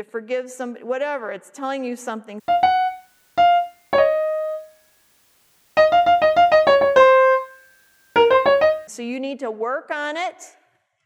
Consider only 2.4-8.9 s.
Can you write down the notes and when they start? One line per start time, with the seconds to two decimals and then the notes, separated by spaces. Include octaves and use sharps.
2.48 F5
2.63 F#5
3.38 F5
3.93 C#5
3.98 D#5
5.77 D#5
5.92 F5
6.06 F5
6.22 D#5
6.36 F5
6.52 D#5
6.67 C#5
6.81 C#5
6.96 C5
8.16 A#4
8.30 C5
8.46 C#5
8.61 D#5